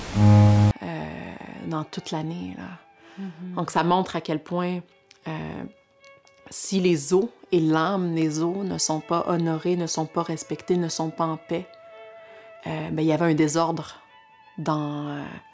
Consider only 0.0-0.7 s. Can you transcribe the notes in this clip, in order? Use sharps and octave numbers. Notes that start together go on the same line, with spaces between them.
G#2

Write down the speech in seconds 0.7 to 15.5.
euh, dans toute l'année. Mm-hmm. Donc ça montre à quel point euh, si les os et l'âme des os ne sont pas honorés, ne sont pas respectés, ne sont pas en paix, ben, il y avait un désordre dans,